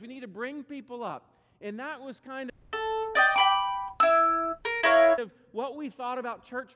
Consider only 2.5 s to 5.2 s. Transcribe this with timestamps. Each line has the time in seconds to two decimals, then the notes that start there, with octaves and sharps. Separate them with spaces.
2.73 A4
3.15 D5 D#5 G5
3.36 G5 B5 D6
4.00 E4 E6
4.65 A#4
4.83 E4 A#4 C#5 F5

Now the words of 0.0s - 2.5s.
We need to bring people up. And that was kind